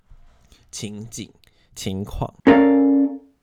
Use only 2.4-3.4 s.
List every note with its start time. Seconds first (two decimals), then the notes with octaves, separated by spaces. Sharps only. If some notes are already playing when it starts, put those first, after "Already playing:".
2.47 C#4 A4 A#4 D5 F5